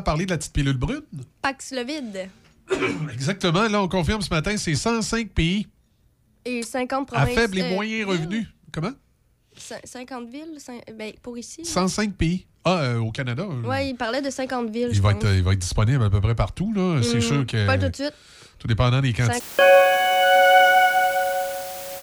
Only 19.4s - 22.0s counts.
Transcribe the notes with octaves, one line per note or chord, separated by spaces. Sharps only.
C#5 F#5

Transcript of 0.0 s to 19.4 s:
parler de la petite pilule brune. Paxlovid. Exactement, là on confirme ce matin, c'est 105 pays Et 50 à provinces. faible et euh, moyen revenu. Comment? Cin- 50 villes ben, pour ici. 105 pays. Ah, euh, au Canada. euh, Ouais, il parlait de 50 villes. il, va être, il va être disponible à peu près partout. là. C'est Mhm. sûr que. Pas tout de suite. Tout dépendant des quantités.